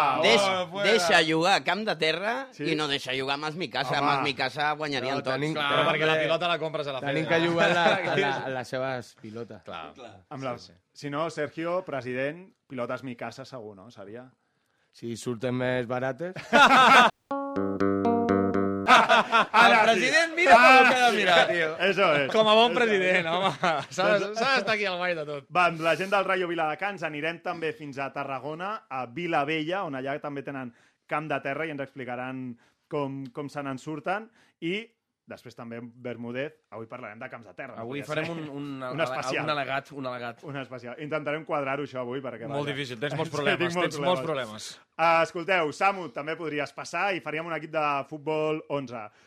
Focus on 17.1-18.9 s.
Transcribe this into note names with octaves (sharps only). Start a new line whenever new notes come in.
C#4
G2
G2
A#3
G2
G2